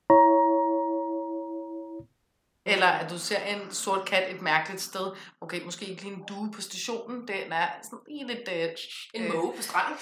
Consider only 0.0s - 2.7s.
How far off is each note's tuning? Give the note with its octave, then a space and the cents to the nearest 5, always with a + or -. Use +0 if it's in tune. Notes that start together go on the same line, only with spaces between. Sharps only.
E4 +0 C#5 +0 A#5 +15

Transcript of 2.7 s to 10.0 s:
eller at du ser en sort kat et mærkeligt sted. Okay, måske ikke lige en due på stationen, den er sådan lige lidt... Øh, En øh, måge på stranden.